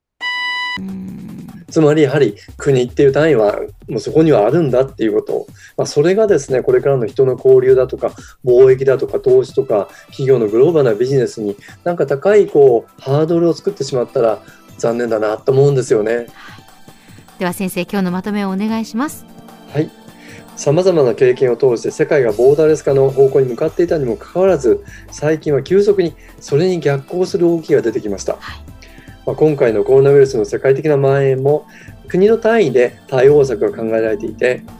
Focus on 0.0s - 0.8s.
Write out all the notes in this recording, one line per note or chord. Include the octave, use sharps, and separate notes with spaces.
B5